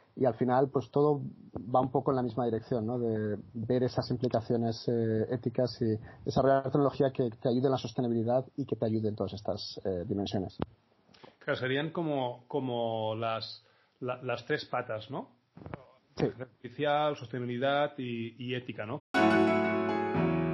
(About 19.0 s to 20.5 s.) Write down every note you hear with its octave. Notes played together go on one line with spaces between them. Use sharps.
G#2 F#3 A3 C#4 E4 F#4 F#5
F#4 F#5
E4 E5
F#4
G#4
E2 C#3 F#3 C#4 E4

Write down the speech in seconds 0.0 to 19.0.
Y al final, pues todo va un poco en la misma dirección, ¿no? de ver esas implicaciones eh, éticas y desarrollar tecnología que, ayude en la sostenibilidad y que te ayude en todas estas eh, dimensiones. Claro, serían como, como las, las tres patas, ¿no? Sí. sostenibilidad y, ética, ¿no?